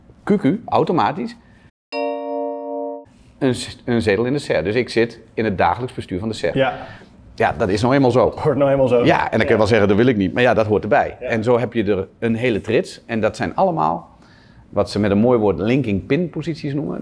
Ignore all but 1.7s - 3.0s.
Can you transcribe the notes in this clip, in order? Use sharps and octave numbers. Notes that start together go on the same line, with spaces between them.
C#4 A#4 D5 F5 A#5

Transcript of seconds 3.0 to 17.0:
een, een zetel in de SER. Dus ik zit in het dagelijks bestuur van de SER. Ja. Ja, dat is nou eenmaal zo. Hoort nou eenmaal zo. Ja, en dan kun je wel zeggen, dat wil ik niet. Maar ja, dat hoort erbij. Ja. En zo heb je er een hele trits. En dat zijn allemaal, wat ze met een mooi woord linking pin posities noemen.